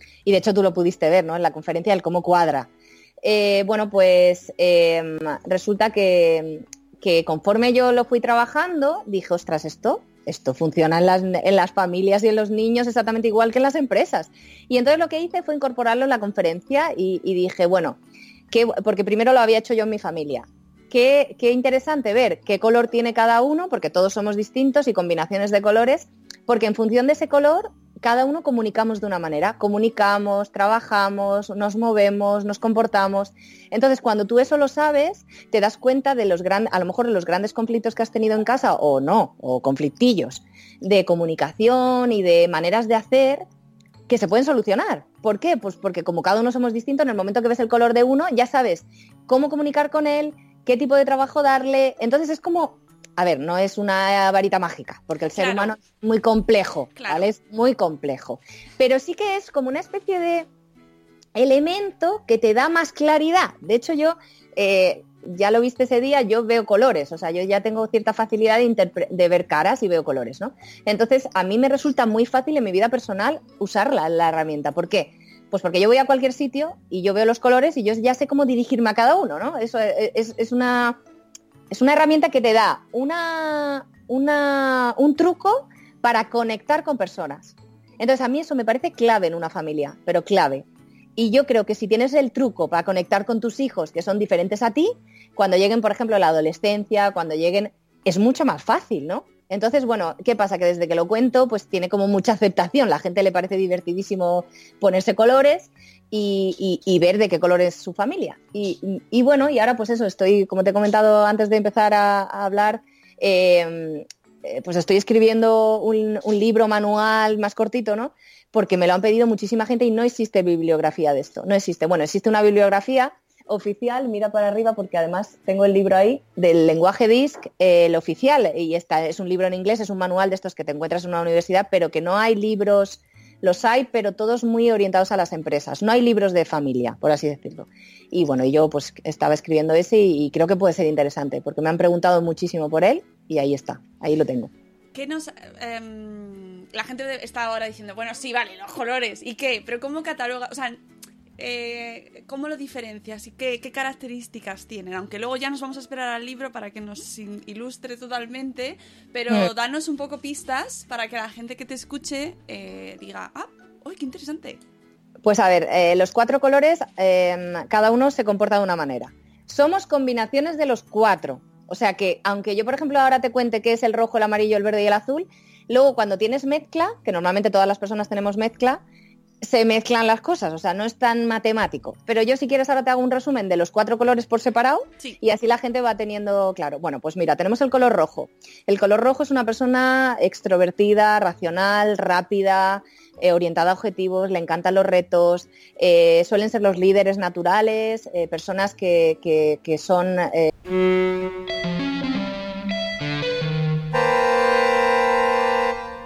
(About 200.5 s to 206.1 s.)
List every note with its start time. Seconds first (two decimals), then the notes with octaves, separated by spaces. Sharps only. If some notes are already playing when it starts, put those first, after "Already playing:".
200.69 F#3
201.50 E5
201.64 F3
201.79 C#4
202.04 C4
202.15 G3
202.71 E5
203.01 D3
203.22 B4
203.41 D#3
203.94 A#3 B4 C5 G5 A5 A#5